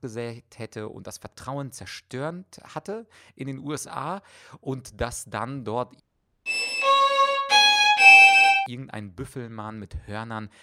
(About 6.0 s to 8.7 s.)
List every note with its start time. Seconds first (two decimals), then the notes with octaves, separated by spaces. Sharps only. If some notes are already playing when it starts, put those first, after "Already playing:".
6.48 E7
6.84 C#5
7.50 G#5
7.98 G5 E7